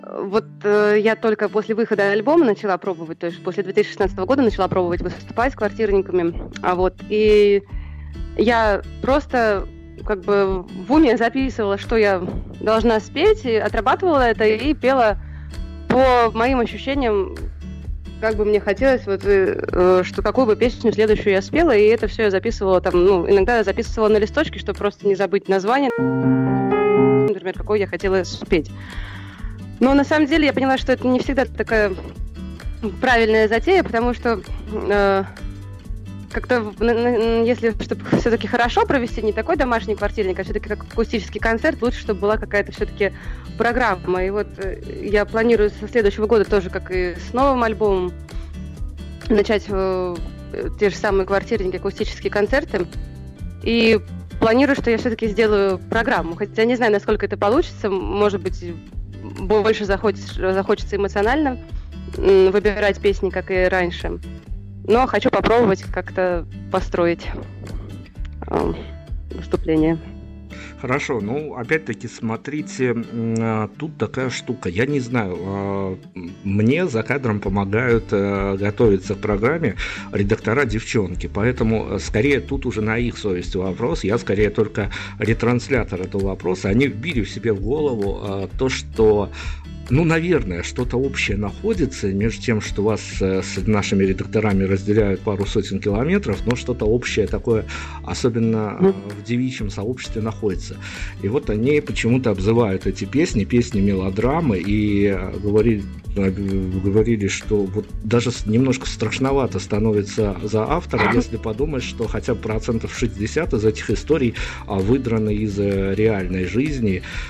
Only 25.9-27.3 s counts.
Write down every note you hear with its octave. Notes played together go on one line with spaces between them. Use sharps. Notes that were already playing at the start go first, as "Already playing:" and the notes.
Already playing: A#4
C3
C3
G3
G3 G#4
C3